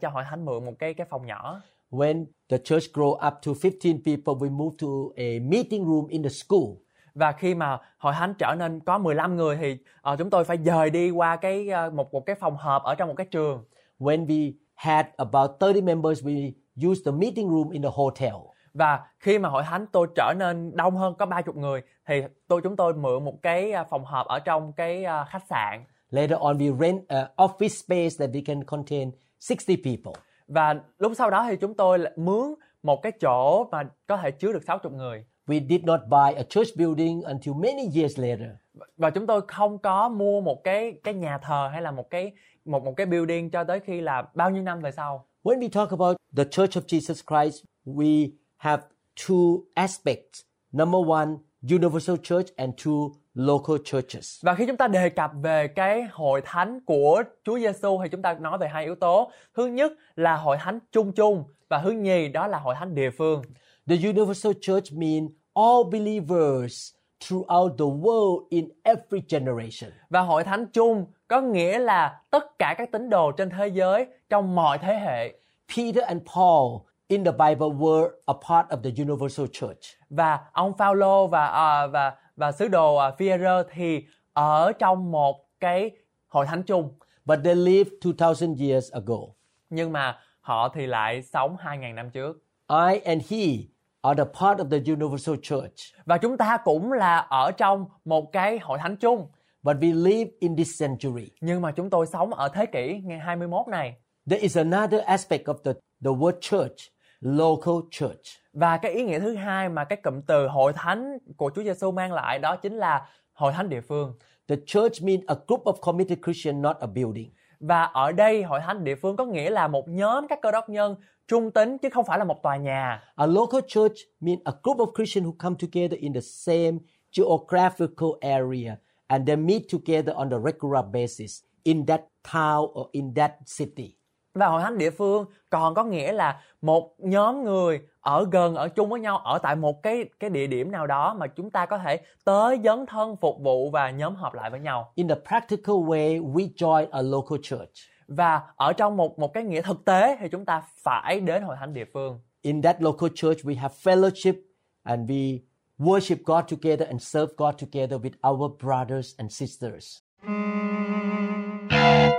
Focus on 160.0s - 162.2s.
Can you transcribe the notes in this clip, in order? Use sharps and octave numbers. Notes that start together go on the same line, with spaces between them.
G3 G#3
D2 B4 F5